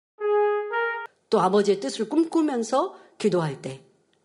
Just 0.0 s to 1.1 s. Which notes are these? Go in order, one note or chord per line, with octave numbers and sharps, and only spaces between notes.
G#4
A#4